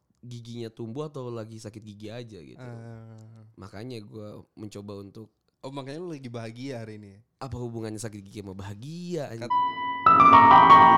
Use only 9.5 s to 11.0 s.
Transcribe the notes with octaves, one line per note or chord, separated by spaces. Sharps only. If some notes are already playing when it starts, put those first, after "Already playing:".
Already playing: B5
E6
D6
A#5 C#6
G5 B5
A#5 C#6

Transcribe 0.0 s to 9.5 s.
giginya tumbuh atau lagi sakit gigi aja gitu. Ah. Makanya gue mencoba untuk oh makanya lu lagi bahagia hari ini. ya? apa hubungannya sakit gigi sama bahagia anjing?